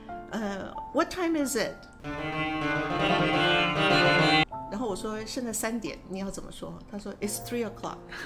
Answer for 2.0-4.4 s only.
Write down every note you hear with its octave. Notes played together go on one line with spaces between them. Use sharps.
D3
D#3
D#3
D#3
D3
D#3
D3 F3
D#3 G3
F3 A3
D#3
D3 F3
D#3 G3
D3 F3
D3 F3
D#3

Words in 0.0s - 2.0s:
呃，What time is it？